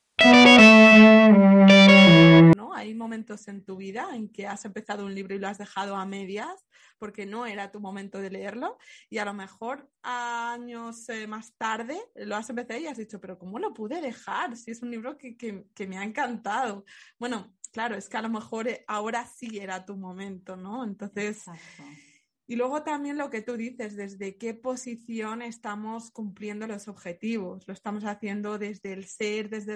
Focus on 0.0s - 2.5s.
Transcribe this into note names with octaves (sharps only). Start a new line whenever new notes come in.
B3 E5
D5
C#5
A3 E5
A3
G3
D5
C#5
E3